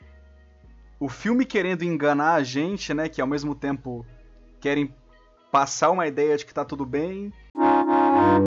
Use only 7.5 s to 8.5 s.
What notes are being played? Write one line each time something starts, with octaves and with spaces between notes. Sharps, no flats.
C#4 D#4 F4
C#4 D#4 F4
G2 D#4 F4